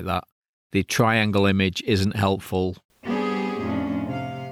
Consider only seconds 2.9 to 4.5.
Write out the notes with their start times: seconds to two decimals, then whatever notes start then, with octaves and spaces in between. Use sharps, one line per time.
3.07 G3 B3 C4 D4 G4 G#4
3.61 F2 A2 C#4 D4
4.06 C3 F5